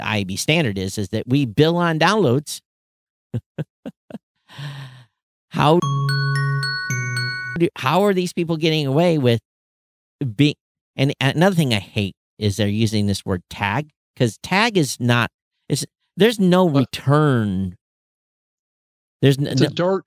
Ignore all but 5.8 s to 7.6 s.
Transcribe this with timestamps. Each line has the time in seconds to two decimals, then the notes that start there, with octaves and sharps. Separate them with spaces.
5.82 C#3 C#6
6.09 F#6
6.35 A#6
6.63 F#6
6.90 B2 C#7
7.17 F#6